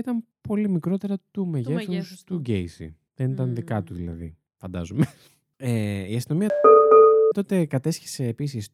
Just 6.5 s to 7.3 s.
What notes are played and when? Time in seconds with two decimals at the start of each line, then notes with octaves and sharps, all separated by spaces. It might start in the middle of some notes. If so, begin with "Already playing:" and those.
Already playing: D5
6.64 A4
6.91 A4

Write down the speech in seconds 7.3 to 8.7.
τότε κατέσχισε επίσης